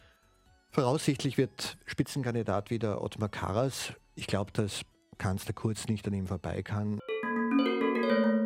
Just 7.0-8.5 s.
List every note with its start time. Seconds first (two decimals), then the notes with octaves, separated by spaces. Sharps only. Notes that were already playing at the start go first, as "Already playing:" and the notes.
Already playing: C5
7.09 A4
7.23 A#3
7.36 A#3
7.51 C#4
7.59 C5
7.66 F#4 A#4
7.81 A#3 A4
7.95 A#3 A#4
8.03 C#5
8.10 A3 C5
8.24 A3